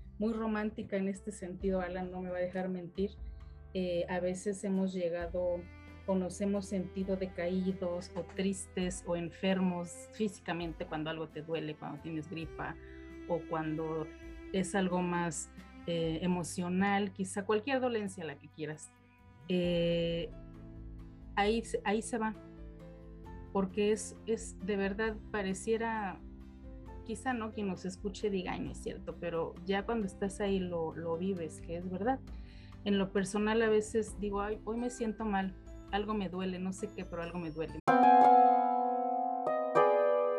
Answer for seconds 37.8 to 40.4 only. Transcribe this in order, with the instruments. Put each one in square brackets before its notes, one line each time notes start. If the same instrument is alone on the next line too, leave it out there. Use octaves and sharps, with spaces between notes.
[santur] B3 C4 F5 G5
G#5
F5 F#5 G#5
D#5
G#4 B4 D5 G5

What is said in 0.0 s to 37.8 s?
muy romántica en este sentido, Alan no me va a dejar mentir, eh, a veces hemos llegado o nos hemos sentido decaídos o tristes o enfermos físicamente cuando algo te duele, cuando tienes gripa o cuando es algo más eh, emocional, quizá cualquier dolencia la que quieras. Eh, ahí, ahí se va. porque es, es de verdad, pareciera, quizá no quien nos escuche diga, ay, no es cierto, pero ya cuando estás ahí lo, lo vives, que es verdad. En lo personal a veces digo, ay, hoy me siento mal, algo me duele, no sé qué, pero algo me duele.